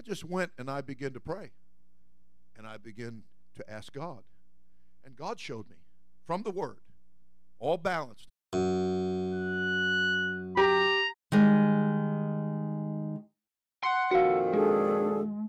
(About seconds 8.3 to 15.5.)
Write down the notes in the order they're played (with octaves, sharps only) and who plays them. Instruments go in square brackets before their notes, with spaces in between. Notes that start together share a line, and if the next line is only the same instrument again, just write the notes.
[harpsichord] F#2
[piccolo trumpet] F#6
[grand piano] G4 [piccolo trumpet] A#5
[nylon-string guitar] D#3 G3 G#3
[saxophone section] F#5 [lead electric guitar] C6
[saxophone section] F2 A#2 D#3 [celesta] F#4 F5 [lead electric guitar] A4 F#5
[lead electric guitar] G#3 [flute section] D4 G#4 A4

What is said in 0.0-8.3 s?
just went and I began to pray. And I began to ask God. And God showed me from the Word all balanced